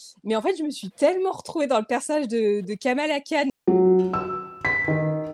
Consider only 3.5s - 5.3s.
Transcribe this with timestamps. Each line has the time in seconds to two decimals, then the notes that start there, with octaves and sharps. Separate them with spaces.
3.67 F#3
4.13 E6
4.65 B6
4.88 D#3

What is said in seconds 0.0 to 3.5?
mais en fait, je me suis tellement retrouvée dans le personnage de, de Kamala Khan